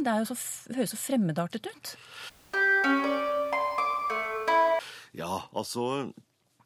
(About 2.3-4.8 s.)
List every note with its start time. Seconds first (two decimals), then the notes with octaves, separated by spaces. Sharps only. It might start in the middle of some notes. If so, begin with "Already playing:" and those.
2.54 G4
2.84 C#4
3.04 D5
3.53 C6
3.78 D6
4.10 A3
4.48 E4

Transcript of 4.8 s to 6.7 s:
Ja, altså